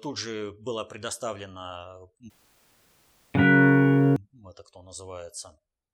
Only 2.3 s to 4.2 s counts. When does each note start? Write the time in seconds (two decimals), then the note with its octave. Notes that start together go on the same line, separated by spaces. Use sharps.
3.35 C#3 F#3 A#4 F#6 B6